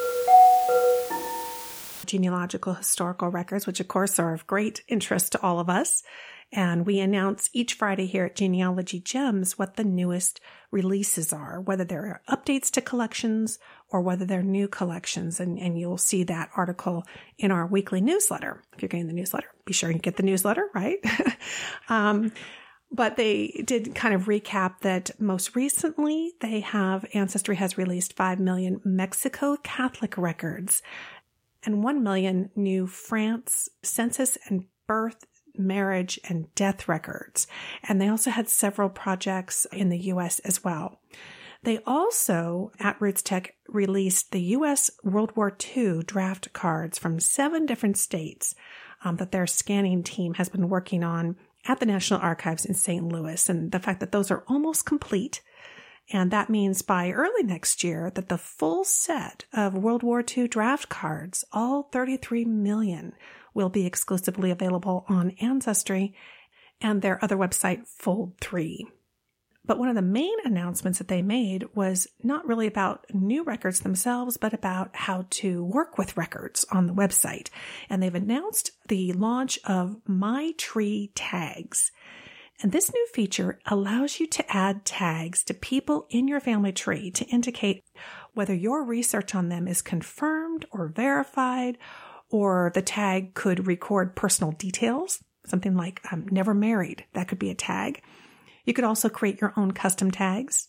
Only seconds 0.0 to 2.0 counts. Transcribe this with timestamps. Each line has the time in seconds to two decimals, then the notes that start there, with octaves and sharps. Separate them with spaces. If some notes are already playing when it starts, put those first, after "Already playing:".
Already playing: B4
0.28 F#5
0.69 B4
1.10 E4